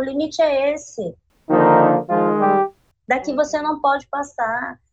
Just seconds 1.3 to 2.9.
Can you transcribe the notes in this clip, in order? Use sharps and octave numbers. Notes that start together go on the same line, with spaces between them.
D3 D#3 F3 A#3 D#4
D#3 F3 G#3 F4
G3 G4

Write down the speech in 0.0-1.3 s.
limite é esse.